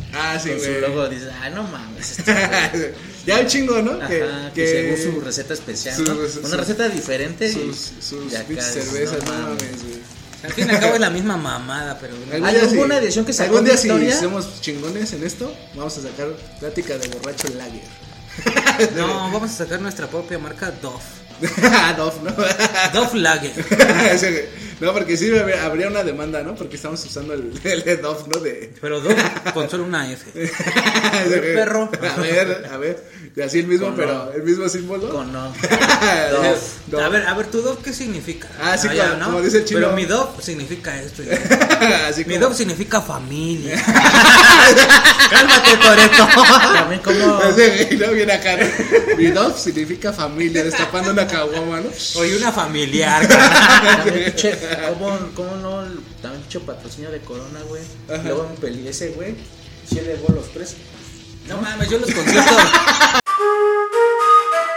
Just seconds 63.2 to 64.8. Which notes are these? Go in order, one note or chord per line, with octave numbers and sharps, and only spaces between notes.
D6
G#4
A#4
D#6
E5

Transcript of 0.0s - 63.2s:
Ah, sí, Con su güey. logo dices, ah, no mames. este güey". ya un chingo, ¿no? Ajá, que, según su receta especial, su- ¿no? su- Una su- receta diferente y- Sus, sus y acá dices, cervezas, no no mames, güey. Al fin y al cabo es la misma mamada, pero. Algún Ah, día hubo si- una edición que sacó Algún día si somos chingones en esto, vamos a sacar plática de borracho lager. No, vamos a sacar nuestra propia marca Dove. Ah, Dof, ¿no? Dove Lager. No, porque sí habría, una demanda, ¿no? Porque estamos usando el, el de Dof, ¿no? De... Pero Dove con solo una F. perro. A ver, a ver. De así el mismo, Con pero no. el mismo símbolo. Con no. No. A ver, a ver, ¿tu dov qué significa? Ah, sí, ya, como- como dice el chino. Pero mi dov significa esto. así Mi como- significa familia. Cálmate, Toreto. También como. Ese ¿no? Viene acá, ¿no? Mi dog significa familia, destapando una caguama, ¿no? Oye, una familiar. También pinche, ¿cómo, cómo no? También pinche patrocinio de Corona, güey. Luego me peleé ese, güey. Sí elevó los precios. No mames, yo los conciertos.